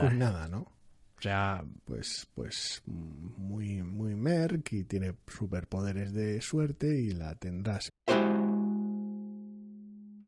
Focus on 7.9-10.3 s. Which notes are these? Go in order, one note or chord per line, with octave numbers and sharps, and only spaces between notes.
G#3 E4 F#4 G4 C5 E5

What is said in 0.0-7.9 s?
poco y nada, ¿no? O sea, pues, pues muy, muy merc y tiene superpoderes de suerte y la tendrás